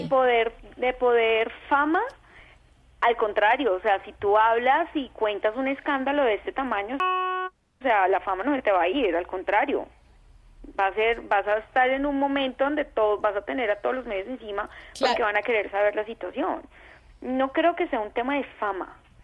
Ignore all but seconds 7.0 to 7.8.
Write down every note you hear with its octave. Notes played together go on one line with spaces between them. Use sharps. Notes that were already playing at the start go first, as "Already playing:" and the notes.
Already playing: F#4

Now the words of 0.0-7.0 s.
de poder de poder fama al contrario o sea si tú hablas y cuentas un escándalo de este tamaño o